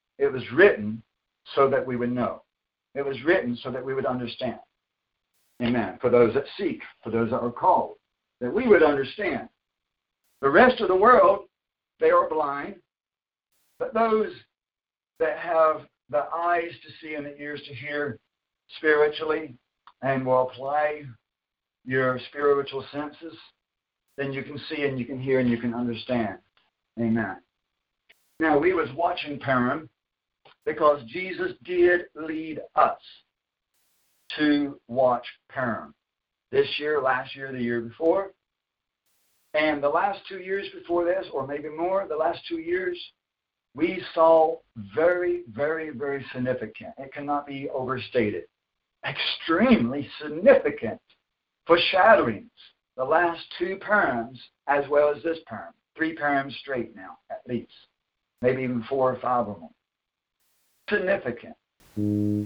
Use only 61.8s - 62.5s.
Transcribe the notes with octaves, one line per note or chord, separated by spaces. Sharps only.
G#2